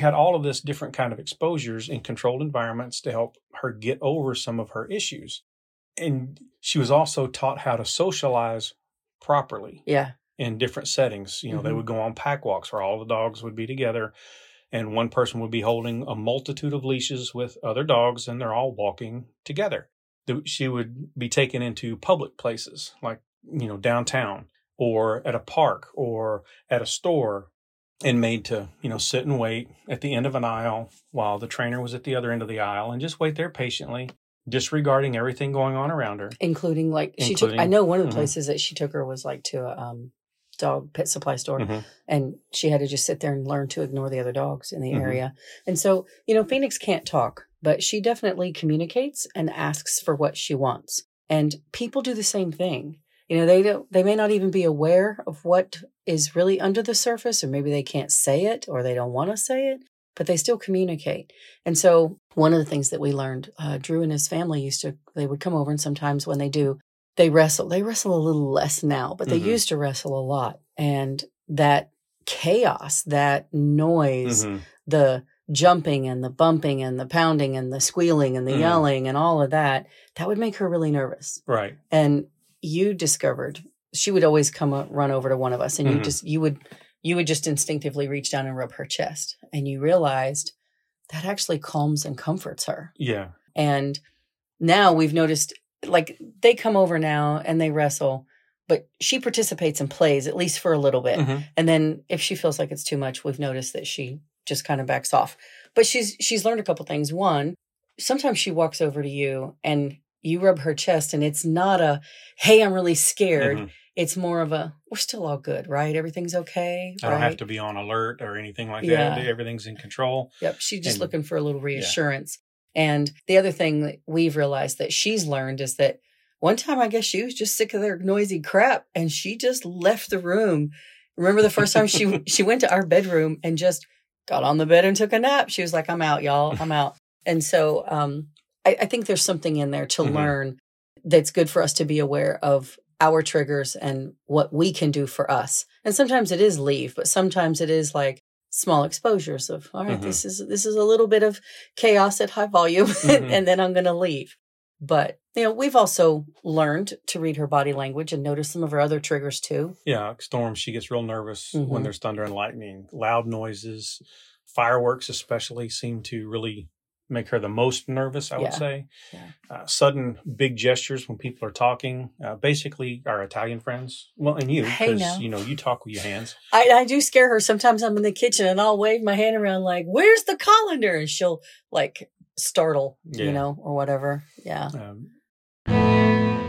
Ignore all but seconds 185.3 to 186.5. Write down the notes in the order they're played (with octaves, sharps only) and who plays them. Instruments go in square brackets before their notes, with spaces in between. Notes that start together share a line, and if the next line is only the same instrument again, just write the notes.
[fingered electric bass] F2 [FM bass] A2 [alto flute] A3 [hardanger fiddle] B3